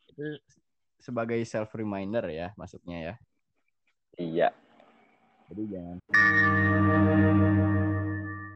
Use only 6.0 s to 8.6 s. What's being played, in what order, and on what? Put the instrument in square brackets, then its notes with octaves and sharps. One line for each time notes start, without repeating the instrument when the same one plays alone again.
[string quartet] G2 D#3 [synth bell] D6 A6 A#6